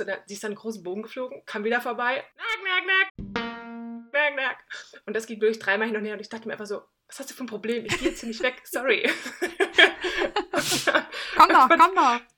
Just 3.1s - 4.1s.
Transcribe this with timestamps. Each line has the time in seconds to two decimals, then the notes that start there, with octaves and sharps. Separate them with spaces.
3.19 G3
3.36 A#3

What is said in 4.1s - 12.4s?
nack, nack. Und das ging wirklich dreimal hin und her. Und ich dachte mir einfach so, was hast du für ein Problem? Ich gehe jetzt hier nicht weg, sorry. komm doch, komm doch.